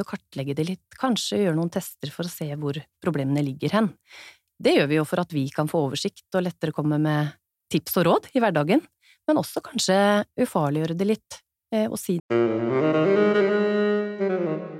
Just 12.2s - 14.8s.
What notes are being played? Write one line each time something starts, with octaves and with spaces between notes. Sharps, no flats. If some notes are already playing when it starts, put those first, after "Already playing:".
A#2
A2
A#2
C3
D#3
D#3
G3
G#3
G#3
G3
G#3
G3
F#3
F3
D#3